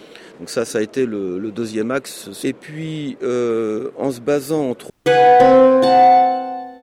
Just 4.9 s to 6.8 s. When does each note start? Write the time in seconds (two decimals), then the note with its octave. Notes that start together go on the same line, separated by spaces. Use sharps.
5.06 B4 F#5 G#5
5.40 C4
5.82 F#5 A5